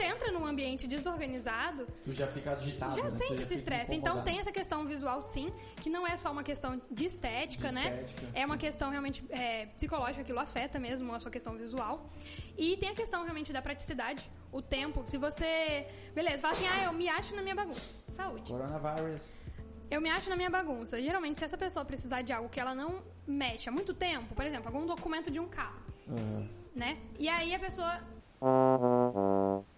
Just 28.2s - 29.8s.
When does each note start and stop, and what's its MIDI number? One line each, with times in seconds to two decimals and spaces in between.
28.43 28.78 48
28.78 29.06 47
29.15 29.55 43